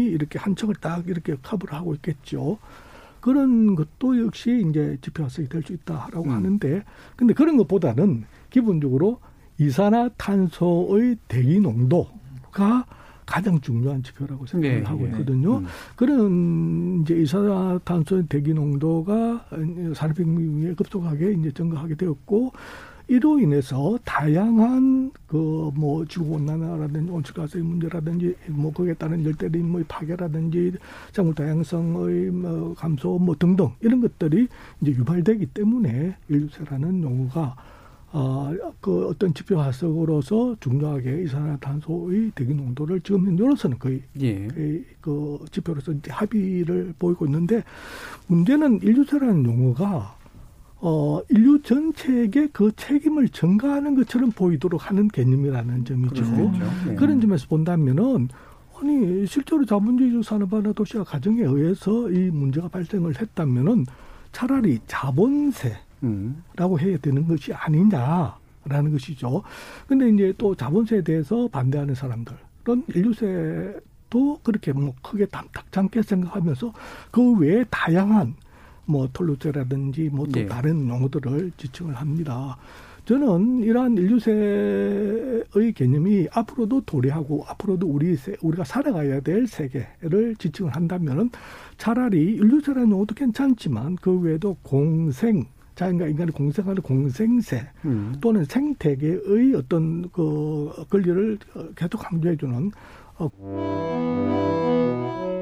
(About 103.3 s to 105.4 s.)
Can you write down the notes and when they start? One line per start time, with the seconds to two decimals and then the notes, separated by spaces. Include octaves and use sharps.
103.34 G2
103.52 E4
103.70 E3
103.89 B3
104.07 G2
104.25 E4
104.43 E3
104.61 B3
104.79 B2
104.97 E4
105.14 F#3